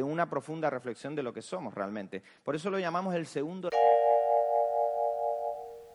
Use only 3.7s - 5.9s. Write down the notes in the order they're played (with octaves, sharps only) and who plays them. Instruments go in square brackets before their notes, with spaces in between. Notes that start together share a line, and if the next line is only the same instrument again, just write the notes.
[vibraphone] A#4 D5 F5 F#5 G#5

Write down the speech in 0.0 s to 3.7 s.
una profunda reflexión de lo que somos realmente. Por eso lo llamamos el segundo